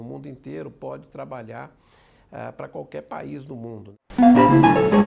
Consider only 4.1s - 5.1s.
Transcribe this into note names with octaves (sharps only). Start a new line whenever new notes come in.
B3 F5
A#2 D4 E4 G4 C5 B5
C#3 A#3 E4
B1 A2 D3 G#5
B1 A4 C#5
G2 G#3 G#4 C#5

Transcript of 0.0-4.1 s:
mundo inteiro pode trabalhar uh, para qualquer país do mundo.